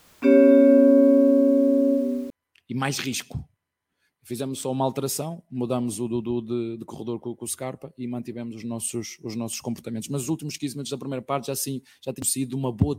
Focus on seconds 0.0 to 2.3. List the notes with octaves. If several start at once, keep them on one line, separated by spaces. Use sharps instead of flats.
B3 C#4 G4 C#5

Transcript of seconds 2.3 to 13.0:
e mais risco. Fizemos só uma alteração, mudamos o Dudu de, de corredor com, com, o Scarpa e mantivemos os nossos, os nossos comportamentos. Mas os últimos 15 minutos da primeira parte já sim, já tinha sido uma boa